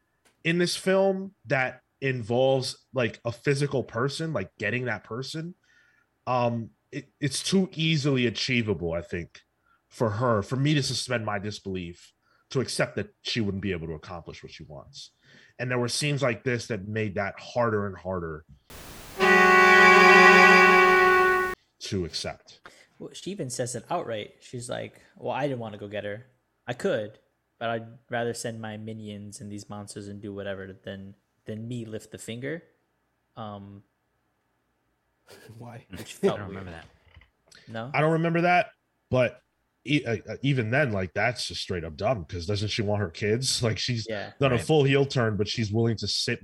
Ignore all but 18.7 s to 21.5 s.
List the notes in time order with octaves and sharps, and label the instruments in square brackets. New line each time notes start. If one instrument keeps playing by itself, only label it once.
[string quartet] F#3 G#3 G4 [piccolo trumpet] F#4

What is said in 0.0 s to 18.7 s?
in this film that involves like a physical person like getting that person um it, it's too easily achievable i think for her for me to suspend my disbelief to accept that she wouldn't be able to accomplish what she wants. And there were scenes like this that made that harder and harder